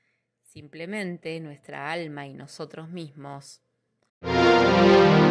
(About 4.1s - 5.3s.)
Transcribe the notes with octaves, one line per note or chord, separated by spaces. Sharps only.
F2 B2 F4 A#4 F5
F3 G3
D#3 B3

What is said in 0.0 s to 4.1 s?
Simplemente nuestra alma y nosotros mismos,